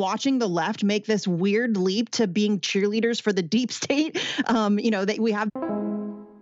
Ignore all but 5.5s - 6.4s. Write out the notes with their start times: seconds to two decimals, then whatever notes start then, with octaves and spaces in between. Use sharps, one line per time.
5.55 C4
5.62 E4
5.69 G#3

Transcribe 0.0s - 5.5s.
watching the left make this weird leap to being cheerleaders for the deep state. Um, you know, that we have